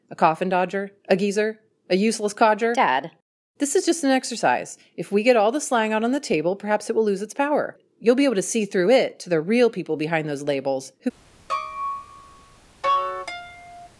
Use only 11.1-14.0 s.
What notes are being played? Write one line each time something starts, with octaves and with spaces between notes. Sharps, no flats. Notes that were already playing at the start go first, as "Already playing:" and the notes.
D#5 C#6 D6
F#4 A4 C#5
F5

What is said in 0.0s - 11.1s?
A coffin dodger, a geezer, a useless codger. Dad. This is just an exercise. If we get all the slang out on the table, perhaps it will lose its power. You'll be able to see through it to the real people behind those labels who